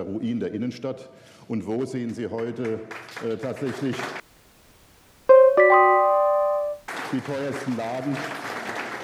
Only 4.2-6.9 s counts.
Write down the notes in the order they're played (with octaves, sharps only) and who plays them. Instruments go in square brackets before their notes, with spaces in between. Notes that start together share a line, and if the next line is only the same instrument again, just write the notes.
[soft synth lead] C5 [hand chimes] C#5
[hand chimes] F#4 B6 [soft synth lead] D5
[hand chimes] G5 C6 D#6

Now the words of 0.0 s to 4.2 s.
der Ruin der Innenstadt. Und wo sehen Sie heute äh, tatsächlich